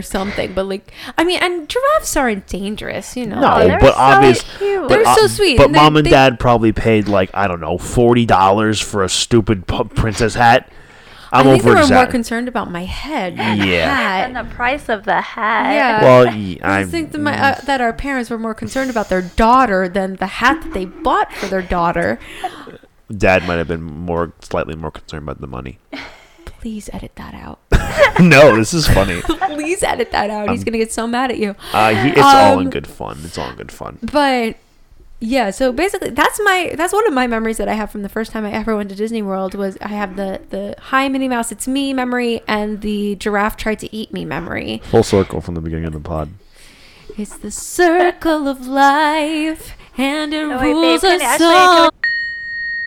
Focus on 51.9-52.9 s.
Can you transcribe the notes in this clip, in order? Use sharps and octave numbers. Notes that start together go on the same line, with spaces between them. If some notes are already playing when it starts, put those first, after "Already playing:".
A#6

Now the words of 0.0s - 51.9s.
something. But like I mean, and giraffes aren't dangerous, you know. no, Oh, they're but so obvious. cute. They're so sweet, But and they- mom and they- dad probably paid like I don't know forty dollars for a stupid princess hat. I'm I think they were more concerned about my head. than the Yeah. And the price of the hat. Yeah. Well, y- I I just think that, my, uh, that our parents were more concerned about their daughter than the hat that they bought for their daughter. dad might have been more slightly more concerned about the money. Please edit that out. no, this is funny. Please edit that out. He's Um, gonna get so mad at you. Uh, he, it's all in Um, good fun. It's all in good fun. But yeah, so basically that's my that's one of my memories that I have from the first time I ever went to Disney World was I have the the hi Minnie Mouse it's me memory and the giraffe tried to eat me memory. Full circle from the beginning of the pod. It's the circle of life and it Oh, wait, babe, rules can, us actually, can